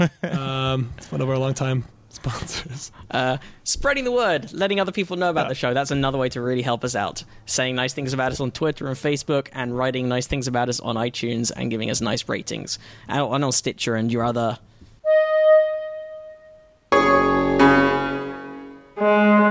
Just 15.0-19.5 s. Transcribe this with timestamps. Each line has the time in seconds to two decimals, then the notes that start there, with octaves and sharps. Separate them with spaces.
15.05 D#5
16.92 F#1 G#4 C#5 C#6
17.59 C#3 G#5 B5
19.00 G#3